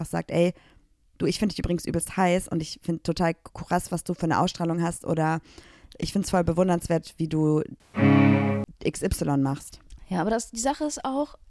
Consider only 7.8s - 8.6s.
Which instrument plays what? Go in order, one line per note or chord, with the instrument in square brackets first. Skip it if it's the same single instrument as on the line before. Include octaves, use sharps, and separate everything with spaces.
[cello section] G#2 C#3